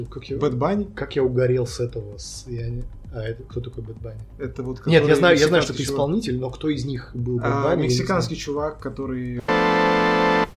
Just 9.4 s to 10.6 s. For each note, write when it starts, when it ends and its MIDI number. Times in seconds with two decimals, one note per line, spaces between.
9.48 10.44 53
9.48 10.44 57
9.48 10.44 59
9.48 10.44 62
9.48 10.44 69
9.48 10.44 72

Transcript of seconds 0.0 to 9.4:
как я, Bad Bunny, как я угорел с этого. С, я не- А это кто такой Bad Bunny? это вот Нет, я знаю, я знаю, что ты чувак. исполнитель, но кто из них был А, не Мексиканский чувак, который...